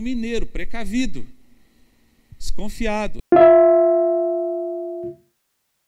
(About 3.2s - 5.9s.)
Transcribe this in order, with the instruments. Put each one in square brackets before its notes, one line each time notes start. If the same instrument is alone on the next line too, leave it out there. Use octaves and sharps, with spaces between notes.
[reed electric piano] F4 E5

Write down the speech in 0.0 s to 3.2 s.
mineiro, precavido, desconfiado.